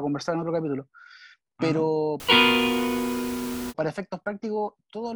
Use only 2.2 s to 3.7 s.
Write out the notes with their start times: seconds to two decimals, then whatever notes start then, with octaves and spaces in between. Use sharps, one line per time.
2.29 B3 F4 F#4 A#4 B4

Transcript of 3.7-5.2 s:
para efectos prácticos, todas